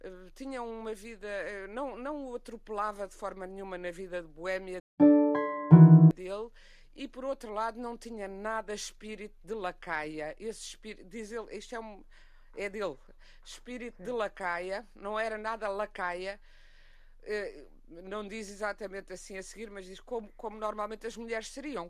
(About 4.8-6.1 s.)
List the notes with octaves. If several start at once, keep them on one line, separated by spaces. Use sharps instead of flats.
D4 A4 D5
C6 G#6 B6
D#3 E3 F#4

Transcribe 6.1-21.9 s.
dele e, por outro lado, não tinha nada espírito de lacaia. Esse espírito, diz ele, isto é, um, é dele, espírito de lacaia, não era nada lacaia. Eh, não diz exatamente assim a seguir, mas diz como, como normalmente as mulheres seriam